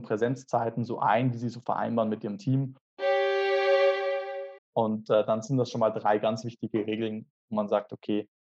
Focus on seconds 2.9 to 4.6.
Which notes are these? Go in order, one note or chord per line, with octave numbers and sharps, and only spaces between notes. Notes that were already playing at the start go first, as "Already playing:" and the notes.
G4 C#5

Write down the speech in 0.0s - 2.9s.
Präsenzzeiten so ein, wie Sie so vereinbaren mit Ihrem Team.